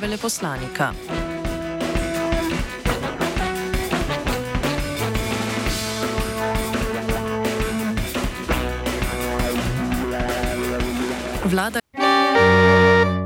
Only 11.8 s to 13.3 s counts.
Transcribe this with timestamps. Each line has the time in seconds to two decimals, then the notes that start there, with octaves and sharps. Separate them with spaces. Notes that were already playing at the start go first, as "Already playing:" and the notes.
11.96 C#4 G4 D5
12.35 F#2 A#4 D5